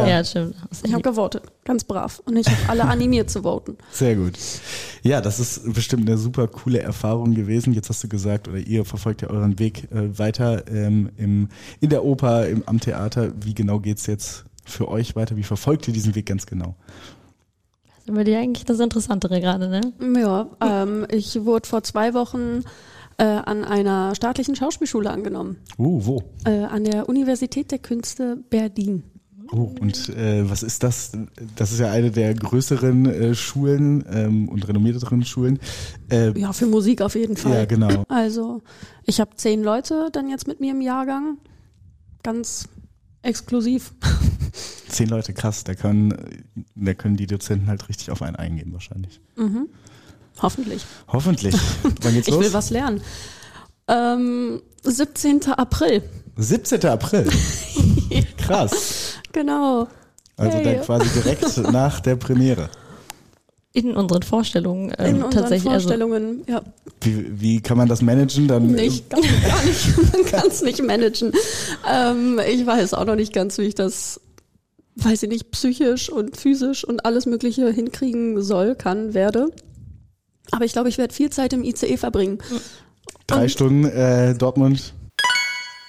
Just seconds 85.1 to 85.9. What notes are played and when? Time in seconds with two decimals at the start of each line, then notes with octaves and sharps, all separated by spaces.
85.19 G#6
85.24 B5
85.30 F#6
85.35 C#7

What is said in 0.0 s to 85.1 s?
voten. Ja, stimmt. Ich habe gewotet, ganz brav. Und ich habe alle animiert zu voten. Sehr gut. Ja, das ist bestimmt eine super coole Erfahrung gewesen. Jetzt hast du gesagt, oder ihr verfolgt ja euren Weg äh, weiter ähm, im, in der Oper, im, am Theater. Wie genau geht's jetzt für euch weiter? Wie verfolgt ihr diesen Weg ganz genau? Über die eigentlich das Interessantere gerade, ne? Ja, ähm, ich wurde vor zwei Wochen äh, an einer staatlichen Schauspielschule angenommen. Uh, wo? Äh, an der Universität der Künste Berlin. Oh, und äh, was ist das? Das ist ja eine der größeren äh, Schulen ähm, und renommierteren Schulen. Äh, Ja, für Musik auf jeden Fall. ja, genau. Also, ich habe zehn Leute dann jetzt mit mir im Jahrgang. Ganz exklusiv. Zehn Leute, krass. Da können, da können die Dozenten halt richtig auf einen eingehen wahrscheinlich. Mhm. Hoffentlich. Hoffentlich. Wann geht's Ich los? will was lernen. Ähm, 17. April. 17. April. Krass. Genau. Also Hey. dann quasi direkt nach der Premiere. In unseren Vorstellungen ähm, In unseren tatsächlich. Vorstellungen, ja. Wie, wie kann man das managen? Dann Nicht, gar nicht. Man kann es nicht managen. Ähm, ich weiß auch noch nicht ganz, wie ich das, weiß ich nicht, psychisch und physisch und alles Mögliche hinkriegen soll, kann, werde. Aber ich glaube, ich werde viel Zeit im ICE verbringen. drei und- Stunden äh, Dortmund,